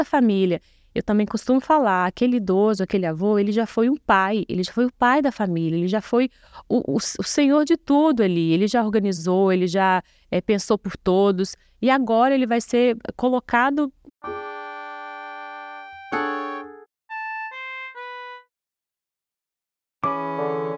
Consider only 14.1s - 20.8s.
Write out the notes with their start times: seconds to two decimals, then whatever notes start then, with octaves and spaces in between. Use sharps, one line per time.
14.24 D4 G#4 G5 D6
16.12 D4 G#4 A4 C#5 F#5
17.10 A5
17.52 C5
17.96 B4
20.04 E3 C#4 G#4 B5 D6
20.38 D3